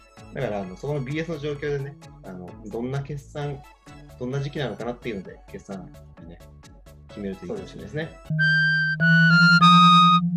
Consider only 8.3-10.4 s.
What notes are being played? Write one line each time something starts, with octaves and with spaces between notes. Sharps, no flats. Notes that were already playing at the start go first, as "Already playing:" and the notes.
Already playing: D#3
G6
E3 F#6
F3 F6
F3 D#6